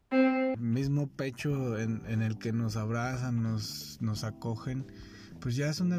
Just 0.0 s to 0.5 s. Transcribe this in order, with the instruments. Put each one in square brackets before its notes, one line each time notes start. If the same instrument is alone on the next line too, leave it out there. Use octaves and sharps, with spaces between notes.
[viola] C4